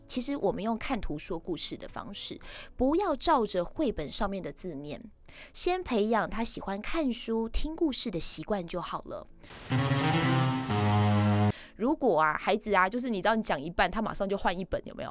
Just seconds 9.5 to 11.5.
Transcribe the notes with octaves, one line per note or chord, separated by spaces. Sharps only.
C3
C#3
C#3
D#3
E3
C3
G#2